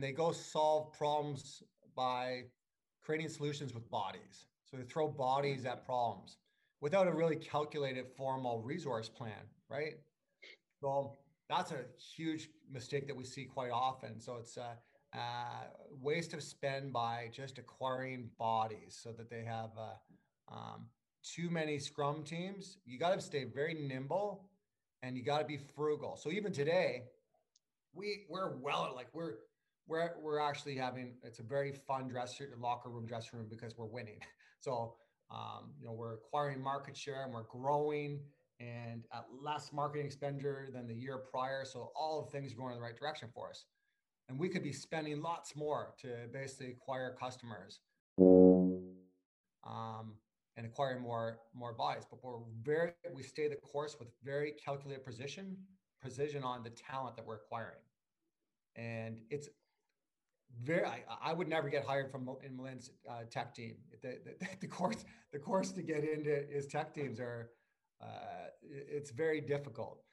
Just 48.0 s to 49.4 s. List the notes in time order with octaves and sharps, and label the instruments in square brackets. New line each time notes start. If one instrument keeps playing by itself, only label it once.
[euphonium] F#2